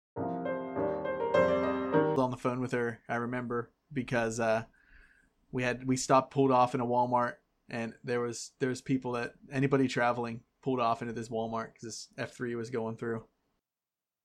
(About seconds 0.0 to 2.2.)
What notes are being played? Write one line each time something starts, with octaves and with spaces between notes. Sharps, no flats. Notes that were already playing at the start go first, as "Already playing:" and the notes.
C2 C3 F3 A#4
C5
D#2 D#3 G3
C5
A#4
F2 C3 G3 C5
D5
D#5
D#3 G3 A#4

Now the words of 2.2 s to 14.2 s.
on the phone with her. I remember because uh, we had we stopped pulled off in a Walmart, and there was there was people that anybody traveling pulled off into this Walmart because this F three was going through